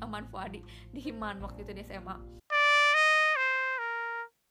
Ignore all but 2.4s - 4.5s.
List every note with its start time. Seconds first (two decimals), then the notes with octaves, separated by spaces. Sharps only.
2.52 D5
2.94 D#5
3.36 C5
3.79 A#4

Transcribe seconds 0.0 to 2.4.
Aman Fuadi. Di Himan waktu itu di SMA